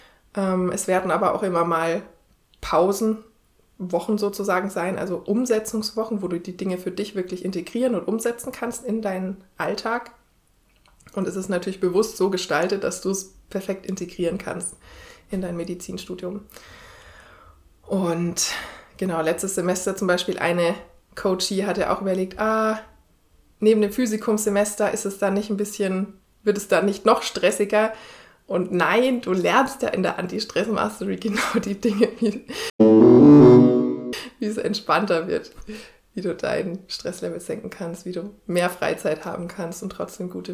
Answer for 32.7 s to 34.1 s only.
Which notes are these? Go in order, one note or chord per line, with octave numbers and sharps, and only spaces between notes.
A2
B2
D3
B2